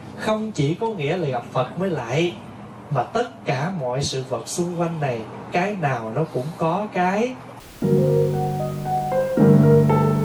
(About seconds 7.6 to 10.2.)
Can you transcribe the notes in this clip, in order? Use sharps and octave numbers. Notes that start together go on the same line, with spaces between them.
G2 D3 F#3 A#3 A#4
C5
A#4
F#5
D#5
F#5
C5
G2 D3 A3 A#4
A#4
A4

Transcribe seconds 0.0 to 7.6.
không chỉ có nghĩa là gặp phật mới lại, mà tất cả mọi sự vật xung quanh này, cái nào nó cũng có cái